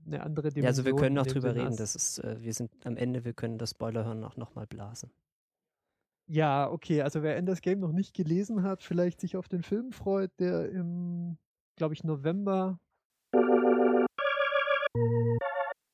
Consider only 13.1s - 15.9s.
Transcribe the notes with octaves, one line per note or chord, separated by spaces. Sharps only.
B3 F#4 G4 A4 D5 F5
C#5 D5 D6 F6 G#6
A#2 A#4
C#5 F5 A5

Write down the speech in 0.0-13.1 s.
eine andere Dimension. Ja, also wir können noch drüber reden, das ist, äh, wir sind am Ende, wir können das Spoiler hören noch, noch mal blasen. Ja, okay, also wer Enders Game noch nicht gelesen hat, vielleicht sich auf den Film freut, der im, glaube ich, November